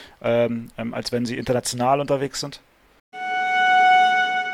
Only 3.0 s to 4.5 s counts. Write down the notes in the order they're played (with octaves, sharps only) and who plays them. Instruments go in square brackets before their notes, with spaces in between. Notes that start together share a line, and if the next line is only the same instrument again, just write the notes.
[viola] F#5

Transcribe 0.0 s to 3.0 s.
ähm, ähm als wenn sie international unterwegs sind.